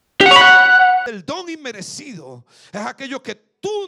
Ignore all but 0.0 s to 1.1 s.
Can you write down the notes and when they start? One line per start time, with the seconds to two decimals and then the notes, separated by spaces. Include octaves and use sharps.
0.21 G4
0.26 F#5
0.31 C#5
0.36 B5
0.41 F#5